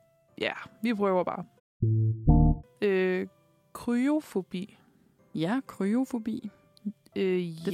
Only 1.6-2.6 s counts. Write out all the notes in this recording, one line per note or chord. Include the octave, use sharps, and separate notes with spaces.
A2
D1 D#3 A#3 D4